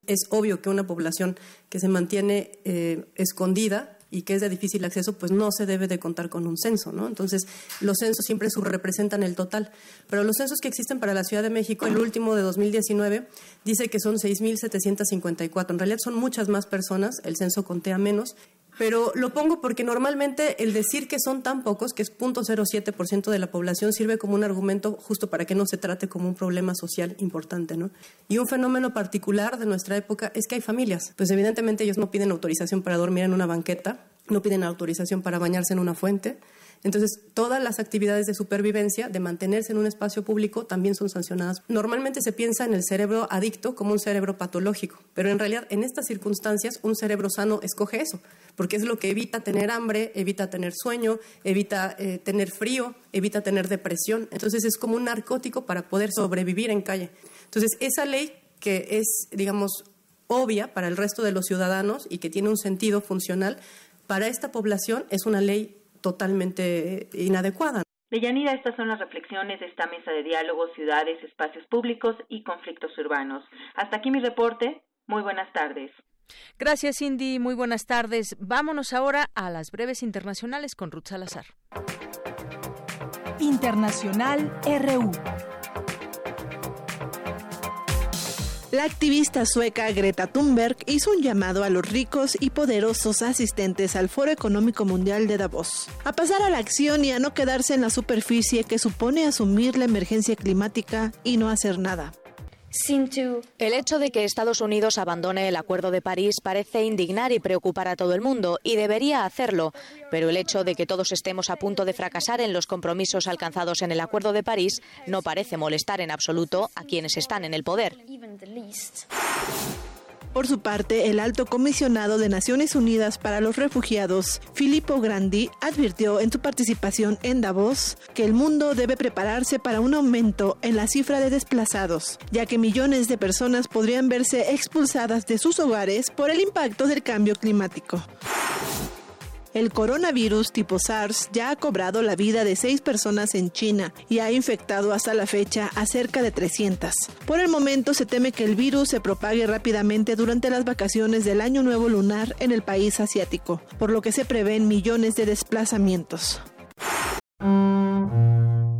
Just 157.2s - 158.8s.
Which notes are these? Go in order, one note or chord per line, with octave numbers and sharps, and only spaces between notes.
G3
A#2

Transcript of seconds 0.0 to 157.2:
Es obvio que una población que se mantiene eh, escondida y que es de difícil acceso, pues no se debe de contar con un censo, ¿no? Entonces, los censos siempre representan el total, pero los censos que existen para la Ciudad de México, el último de 2019, dice que son 6.754. En realidad son muchas más personas, el censo contea menos, pero lo pongo porque normalmente el decir que son tan pocos, que es 0.07% de la población, sirve como un argumento justo para que no se trate como un problema social importante, ¿no? Y un fenómeno particular de nuestra época es que hay familias. Pues evidentemente ellos no piden autorización para dormir en una banqueta, no piden autorización para bañarse en una fuente. Entonces, todas las actividades de supervivencia, de mantenerse en un espacio público, también son sancionadas. Normalmente se piensa en el cerebro adicto como un cerebro patológico, pero en realidad en estas circunstancias un cerebro sano escoge eso, porque es lo que evita tener hambre, evita tener sueño, evita eh, tener frío, evita tener depresión. Entonces es como un narcótico para poder sobrevivir en calle. Entonces, esa ley que es, digamos, obvia para el resto de los ciudadanos y que tiene un sentido funcional, para esta población es una ley totalmente inadecuada. Deyanira, estas son las reflexiones de esta mesa de diálogo, ciudades, espacios públicos y conflictos urbanos. Hasta aquí mi reporte. Muy buenas tardes. Gracias, Cindy. Muy buenas tardes. Vámonos ahora a las breves internacionales con Ruth Salazar. Internacional RU. La activista sueca Greta Thunberg hizo un llamado a los ricos y poderosos asistentes al Foro Económico Mundial de Davos a pasar a la acción y a no quedarse en la superficie que supone asumir la emergencia climática y no hacer nada. El hecho de que Estados Unidos abandone el Acuerdo de París parece indignar y preocupar a todo el mundo, y debería hacerlo, pero el hecho de que todos estemos a punto de fracasar en los compromisos alcanzados en el Acuerdo de París no parece molestar en absoluto a quienes están en el poder. Por su parte, el alto comisionado de Naciones Unidas para los Refugiados, Filippo Grandi, advirtió en su participación en Davos que el mundo debe prepararse para un aumento en la cifra de desplazados, ya que millones de personas podrían verse expulsadas de sus hogares por el impacto del cambio climático. El coronavirus tipo SARS ya ha cobrado la vida de seis personas en China y ha infectado hasta la fecha a cerca de 300. Por el momento se teme que el virus se propague rápidamente durante las vacaciones del Año Nuevo Lunar en el país asiático, por lo que se prevén millones de desplazamientos.